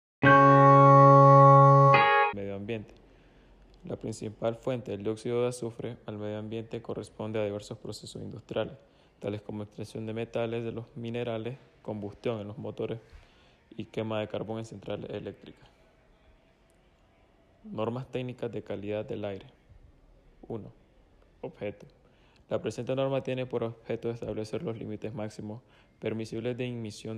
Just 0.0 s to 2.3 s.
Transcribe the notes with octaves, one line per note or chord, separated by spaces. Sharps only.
C#3 C#4 F#4 G6
G#4 A#4 C#5